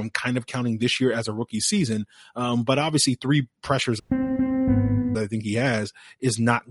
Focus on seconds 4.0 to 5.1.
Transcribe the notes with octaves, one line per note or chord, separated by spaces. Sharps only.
C4
C4
G#1 G#2 B3